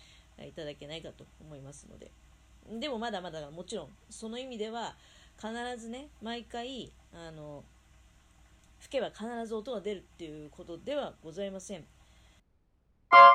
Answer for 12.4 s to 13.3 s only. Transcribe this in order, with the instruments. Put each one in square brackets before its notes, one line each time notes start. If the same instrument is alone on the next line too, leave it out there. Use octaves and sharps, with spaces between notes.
[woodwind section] C#5 F5 C6 [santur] D6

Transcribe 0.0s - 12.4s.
いただけないかと思いますので。でもまだまだもちろん、その意味では、必ずね、毎回、あの、吹けば必ず音が出るっていうことではございません。